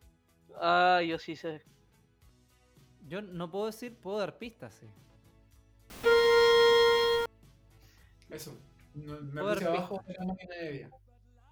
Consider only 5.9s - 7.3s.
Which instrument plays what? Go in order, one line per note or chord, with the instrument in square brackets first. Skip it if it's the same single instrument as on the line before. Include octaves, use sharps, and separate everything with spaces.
[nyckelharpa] A#4 C6